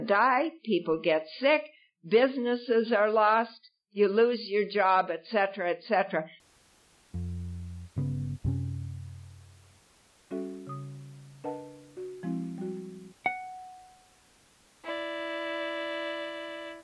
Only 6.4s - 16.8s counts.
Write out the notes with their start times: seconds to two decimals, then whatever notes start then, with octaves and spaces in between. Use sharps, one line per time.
7.14 F2
7.96 G1 C#3 B3
8.44 F#2 C3 C#4
10.31 G3 C#4 F#4 A4 E5
10.67 C#3 D#6
11.44 D4 A#4 B4 D#5 F#5 A5
11.97 F#4
12.23 F3 G#3 C4 E4
12.58 G3 F#4
13.26 F#5
14.84 E4 D5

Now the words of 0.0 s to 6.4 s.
die. People get sick. Businesses are lost. You lose your job, etc., etc.